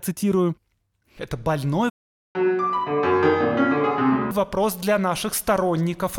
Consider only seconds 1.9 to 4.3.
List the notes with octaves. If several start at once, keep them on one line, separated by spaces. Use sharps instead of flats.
F#3
D6
B5
D3
F#2
D#3
A#2
C#4
D3
G#4
C3
D2